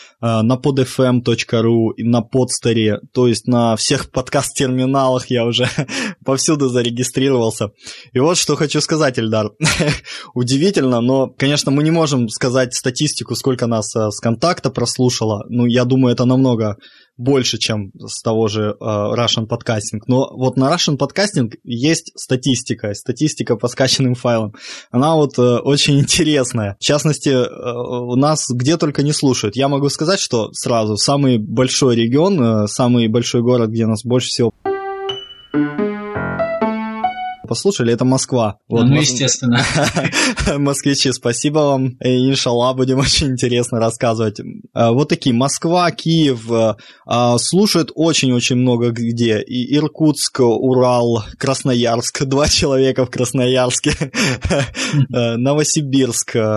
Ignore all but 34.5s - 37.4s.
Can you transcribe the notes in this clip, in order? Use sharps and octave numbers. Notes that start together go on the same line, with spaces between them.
G4
F#7
D3
G#3
F1
E5
A3
F#5